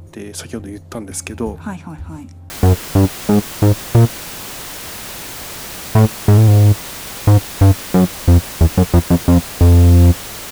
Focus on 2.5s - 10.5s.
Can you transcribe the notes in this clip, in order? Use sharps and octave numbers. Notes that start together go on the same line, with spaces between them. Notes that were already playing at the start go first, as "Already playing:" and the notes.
F#2
G2
G#2
G#2
A#2
A2
G#2
A2
G#2
G#2
G2
F#2
F2
E2
F#2
F2
F2
F2
F2